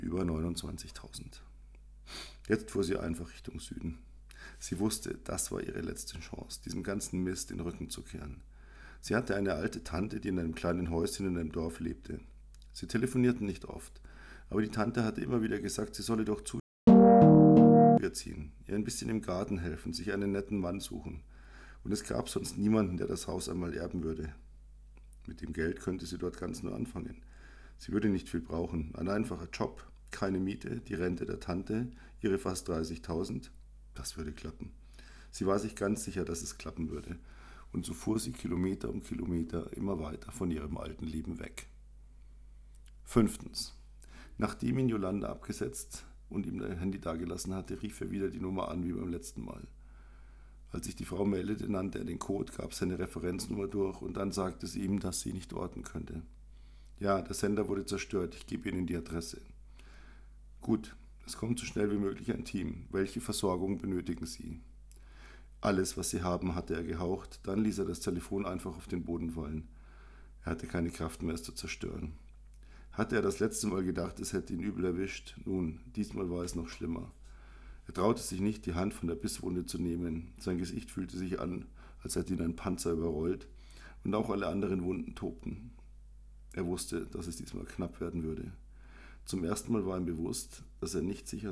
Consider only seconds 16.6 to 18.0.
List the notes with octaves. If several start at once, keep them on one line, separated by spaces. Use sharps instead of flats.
G3 A#3
D#3
A#3